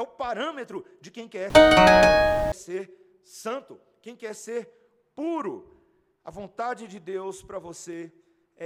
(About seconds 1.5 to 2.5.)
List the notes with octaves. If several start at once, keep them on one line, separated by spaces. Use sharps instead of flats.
D#4 F#5
F#5
F#3
G#5
G#5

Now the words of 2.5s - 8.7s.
ser santo, quem quer ser puro. A vontade de Deus para você é